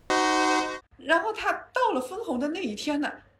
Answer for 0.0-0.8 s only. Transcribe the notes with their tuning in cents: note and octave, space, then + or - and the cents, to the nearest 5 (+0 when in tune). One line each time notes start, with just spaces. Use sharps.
D#4 +0 F#4 +15 C5 -25